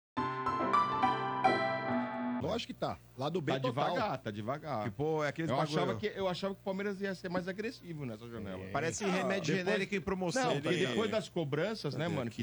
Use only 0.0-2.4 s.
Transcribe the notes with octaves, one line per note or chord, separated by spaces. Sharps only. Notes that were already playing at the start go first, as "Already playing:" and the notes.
C3 A5 C6
C6 E6
G3 C4 E4
B5 D6
A5
C3 G5 B5
G3 C4 E4 E5 G5
B2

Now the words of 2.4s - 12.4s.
Lógico que tá. Lá do B Tá total. devagar, tá devagar. Tipo, é aqueles eu, bagulho- achava que, eu achava que o Palmeiras ia ser mais agressivo nessa janela. Parece Ah, remédio depois- genérico em promoção. Não, tá e depois das cobranças, né, mano, aqui?